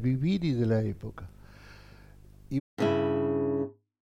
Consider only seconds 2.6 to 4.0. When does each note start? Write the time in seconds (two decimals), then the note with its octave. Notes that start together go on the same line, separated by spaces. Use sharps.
2.78 G2 C#3 E4